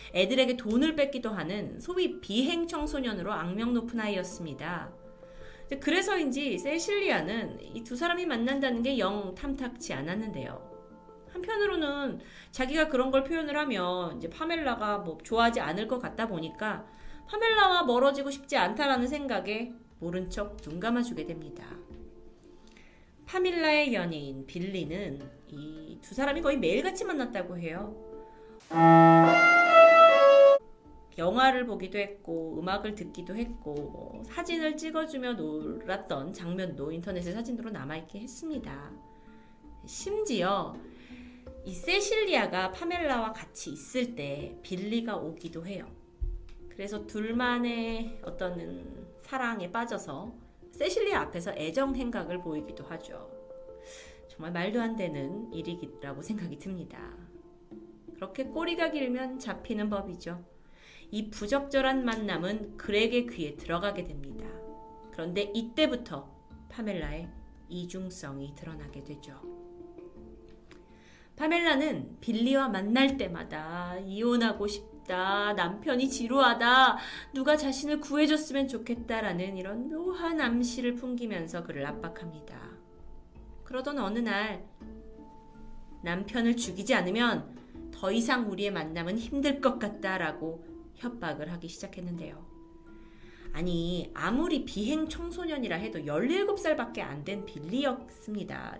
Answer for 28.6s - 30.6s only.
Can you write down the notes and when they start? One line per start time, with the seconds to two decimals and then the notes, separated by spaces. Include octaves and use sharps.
28.72 E3
29.25 F5
29.68 E5
30.11 C#5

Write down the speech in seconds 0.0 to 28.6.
애들에게 돈을 뺏기도 하는 소위 비행 청소년으로 악명 높은 아이였습니다. 그래서인지 세실리아는 이 두 사람이 만난다는 게 영 탐탁치 않았는데요. 한편으로는 자기가 그런 걸 표현을 하면 이제 파멜라가 뭐 좋아하지 않을 것 같다 보니까 파멜라와 멀어지고 싶지 않다라는 생각에 모른 척 눈 감아주게 됩니다. 파밀라의 연인 빌리는 이 두 사람이 거의 매일같이 만났다고 해요.